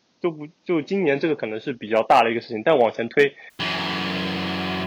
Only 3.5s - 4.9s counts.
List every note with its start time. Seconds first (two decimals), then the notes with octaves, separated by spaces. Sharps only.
3.60 F#2 E3